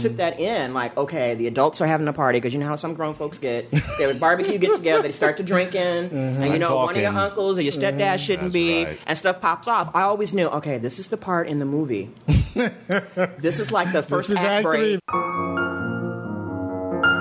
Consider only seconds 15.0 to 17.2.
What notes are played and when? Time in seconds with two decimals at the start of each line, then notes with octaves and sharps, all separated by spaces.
15.08 D#6
15.13 F3 C#6
15.35 F#2
15.57 F3 F6
15.80 A#2
16.02 F3
16.25 G#2
16.47 F#2
16.69 F#2
16.91 F3
17.03 F6